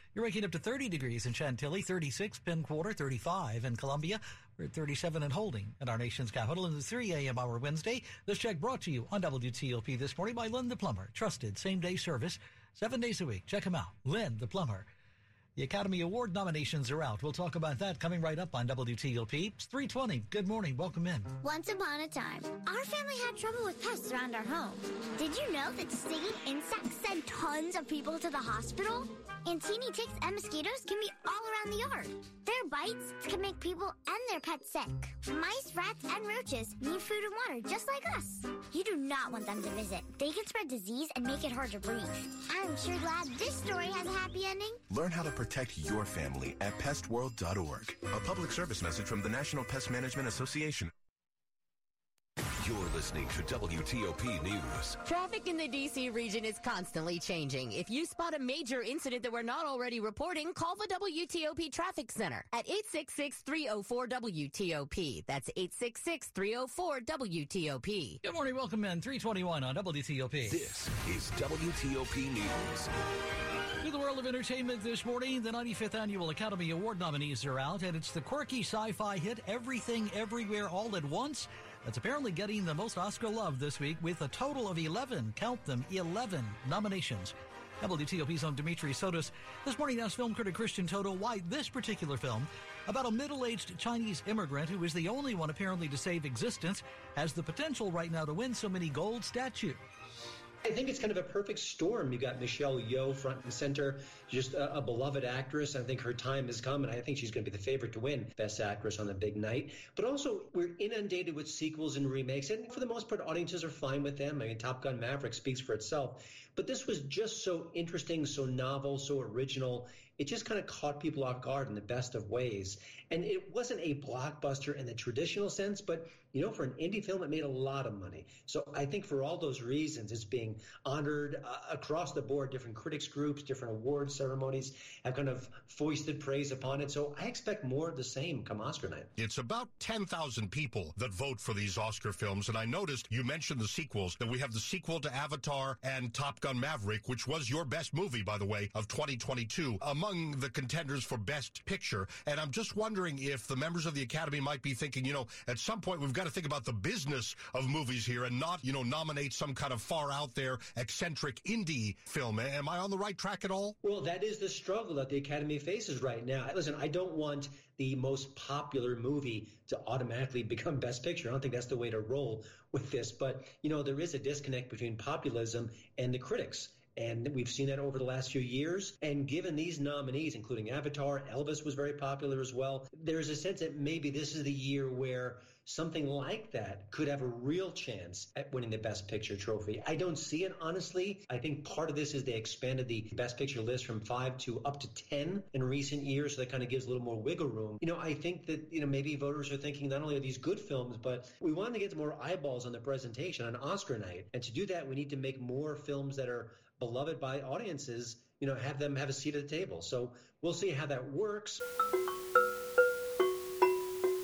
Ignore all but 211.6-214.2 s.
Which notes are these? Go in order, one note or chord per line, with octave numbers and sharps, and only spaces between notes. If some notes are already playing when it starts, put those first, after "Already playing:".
Already playing: B4
E6
F#4
C#6
B4 E6
B4
F#4 C#6
F#4 B5
F#4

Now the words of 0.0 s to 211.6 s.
You're waking up to 30 degrees in Chantilly, 36 Pin Quarter, 35 in Columbia. We're at 37 in Holding at our nation's capital in the 3 a.m. hour Wednesday. This check brought to you on WTOP this morning by Lynn the Plumber. Trusted same day service, seven days a week. Check him out. Lynn the Plumber. The Academy Award nominations are out. We'll talk about that coming right up on WTOP. It's 320. Good morning. Welcome in. Once upon a time, our family had trouble with pests around our home. Did you know that stinging insects send tons of people to the hospital? And teeny ticks and mosquitoes can be all around the yard. Their bites can make people and their pets sick. Mice, rats, and roaches need food and water just like us. You do not want them to visit. They can spread disease and make it hard to breathe. I'm sure glad this story has a happy ending. Learn how to protect your family at pestworld.org. A public service message from the National Pest Management Association. You're listening to WTOP News. Traffic in the D.C. region is constantly changing. If you spot a major incident that we're not already reporting, call the WTOP Traffic Center at 866-304-WTOP. That's 866-304-WTOP. Good morning. Welcome in. 321 on WTOP. This is WTOP News. World of entertainment this morning, the 95th Annual Academy Award nominees are out, and it's the quirky sci fi hit Everything Everywhere All at Once that's apparently getting the most Oscar love this week with a total of 11, count them, 11 nominations. WTOP's own Dimitri Sotis this morning asked film critic Christian Toto why this particular film, about a middle aged Chinese immigrant who is the only one apparently to save existence, has the potential right now to win so many gold statues. I think it's kind of a perfect storm. You got Michelle Yeoh front and center, just a, a, beloved actress. I think her time has come, and I think she's going to be the favorite to win Best Actress on the big night. But also, we're inundated with sequels and remakes, and for the most part, audiences are fine with them. I mean, Top Gun Maverick speaks for itself. But this was just so interesting, so novel, so original. It just kind of caught people off guard in the best of ways. And it wasn't a blockbuster in the traditional sense, but, you know, for an indie film, it made a lot of money. So I think for all those reasons, it's being honored uh, across the board. Different critics groups, different award ceremonies have kind of foisted praise upon it. So I expect more of the same come Oscar night. It's about 10,000 people that vote for these Oscar films. And I noticed you mentioned the sequels, that we have the sequel to Avatar and Top Gun Maverick, which was your best movie, by the way, of 2022, among the contenders for Best Picture. And I'm just wondering if the members of the Academy might be thinking, you know, at some point we've got to think about the business of movies here and not, you know, nominate some kind of far out there eccentric indie film. Am I on the right track at all? Well, that is the struggle that the Academy faces right now. Listen, I don't want the most popular movie to automatically become Best Picture. I don't think that's the way to roll with this. But, you know, there is a disconnect between populism and the critics. And we've seen that over the last few years. And given these nominees, including Avatar, Elvis was very popular as well, there's a sense that maybe this is the year where something like that could have a real chance at winning the Best Picture trophy. I don't see it, honestly. I think part of this is they expanded the Best Picture list from five to up to 10 in recent years. So that kind of gives a little more wiggle room. You know, I think that, you know, maybe voters are thinking not only are these good films, but we want to get more eyeballs on the presentation on Oscar night. And to do that, we need to make more films that are beloved by audiences you know, have them have a seat at the table. So we'll see how that works.